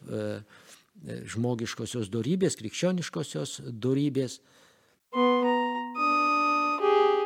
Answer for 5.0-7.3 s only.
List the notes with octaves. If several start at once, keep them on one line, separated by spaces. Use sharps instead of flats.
B3 C6
A#5
D4 D#6
G4 G#4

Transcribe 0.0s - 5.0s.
e, e, žmogiškosios darybės, krikščioniškosios darybės,